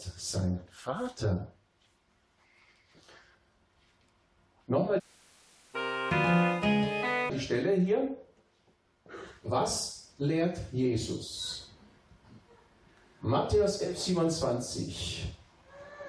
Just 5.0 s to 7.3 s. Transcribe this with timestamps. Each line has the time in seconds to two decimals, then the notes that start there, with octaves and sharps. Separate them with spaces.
5.75 C3 A#4
6.11 D#3 F#3 A#3 B3 D4 F4
6.24 F3 G#5
6.62 C#3 G#3 G#4 B4 D#5
6.83 D3
7.02 B3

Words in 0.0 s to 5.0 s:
sein Vater. Nochmal